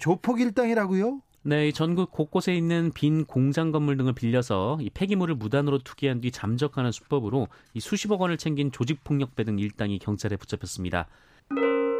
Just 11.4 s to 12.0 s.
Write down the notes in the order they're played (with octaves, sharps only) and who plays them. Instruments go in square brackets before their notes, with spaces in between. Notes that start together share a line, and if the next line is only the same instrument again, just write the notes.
[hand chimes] C#4
A#4
C5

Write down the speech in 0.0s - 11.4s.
조폭 일당이라고요? 네, 전국 곳곳에 있는 빈 공장 건물 등을 빌려서 이 폐기물을 무단으로 투기한 뒤 잠적하는 수법으로 이 수십억 원을 챙긴 조직폭력배 등 일당이 경찰에 붙잡혔습니다.